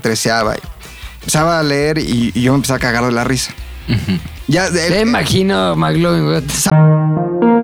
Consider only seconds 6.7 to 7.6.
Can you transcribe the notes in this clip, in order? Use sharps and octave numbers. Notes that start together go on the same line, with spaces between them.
D#3
F3
A#3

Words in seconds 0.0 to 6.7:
treceava. Empezaba a leer y, y yo me empecé a cagar de la risa. Ya, Te imagino, McLovin,